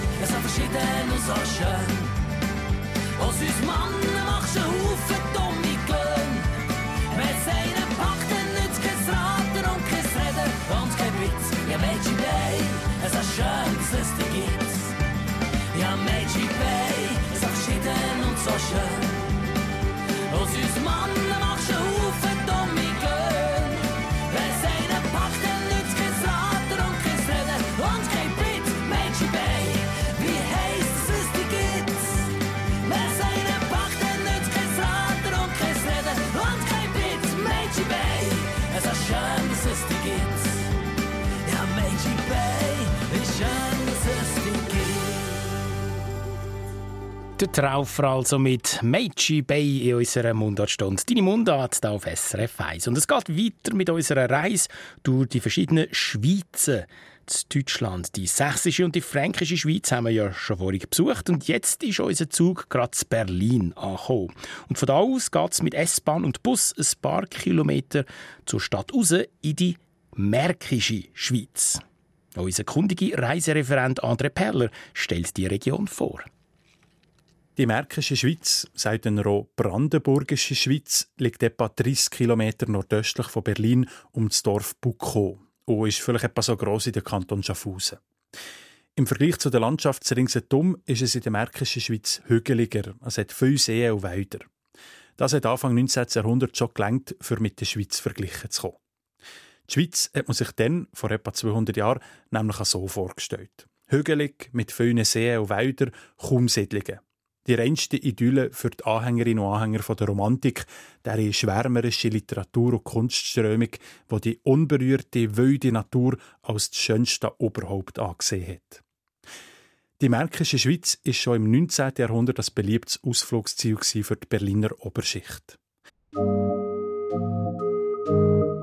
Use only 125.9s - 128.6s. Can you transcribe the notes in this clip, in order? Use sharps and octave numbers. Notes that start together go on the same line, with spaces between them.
G2 G3 A#3 G#4
G#2 F3 A#3
G#4
G2 D#3 G#3 G#4